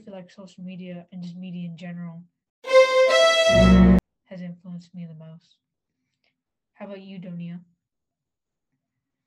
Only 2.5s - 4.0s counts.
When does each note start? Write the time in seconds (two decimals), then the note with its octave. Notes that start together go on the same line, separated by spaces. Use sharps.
2.68 C5
3.08 E5
3.49 C2 A#2 F#3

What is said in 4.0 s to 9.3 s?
has influenced me the most. How about you, Donia?